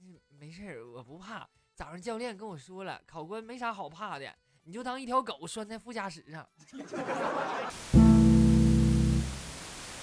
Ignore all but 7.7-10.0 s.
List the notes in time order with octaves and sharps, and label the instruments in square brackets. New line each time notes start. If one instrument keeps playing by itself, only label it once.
[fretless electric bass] C2 E3 A3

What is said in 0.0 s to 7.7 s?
：“没事我不怕。早上教练跟我说了，考官没啥好怕的。”你就当一条狗拴在副驾驶上，